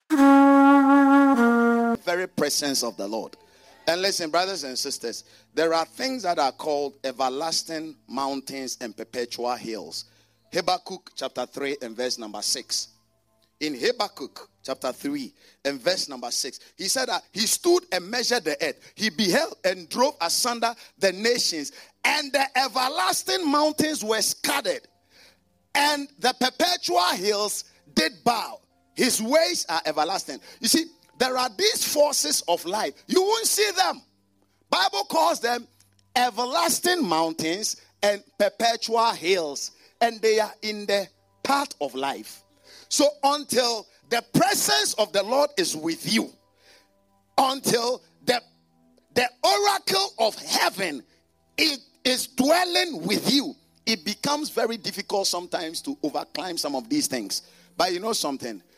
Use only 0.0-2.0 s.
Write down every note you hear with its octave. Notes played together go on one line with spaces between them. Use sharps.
D#4
C#4
A#3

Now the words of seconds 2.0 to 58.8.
very presence of the Lord. And listen, brothers and sisters, there are things that are called everlasting mountains and perpetual hills. Habakkuk chapter 3 and verse number 6. In Habakkuk chapter 3 and verse number 6. He said that he stood and measured the earth. He beheld and drove asunder the nations, and the everlasting mountains were scattered, and the perpetual hills did bow. His ways are everlasting. You see, there are these forces of life. You won't see them. Bible calls them everlasting mountains and perpetual hills, and they are in the path of life. So until the presence of the Lord is with you, until the the oracle of heaven it is dwelling with you, it becomes very difficult sometimes to overclimb some of these things. But you know something?